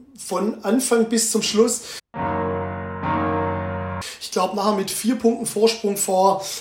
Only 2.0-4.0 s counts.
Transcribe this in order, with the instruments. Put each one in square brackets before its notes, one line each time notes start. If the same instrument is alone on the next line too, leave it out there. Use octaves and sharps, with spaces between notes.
[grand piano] F#1 F#2 D#3 F#3 A#3
F#1 F#2 D#3 F#3 A#3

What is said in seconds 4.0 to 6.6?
Ich glaube, nachher mit vier Punkten Vorsprung vor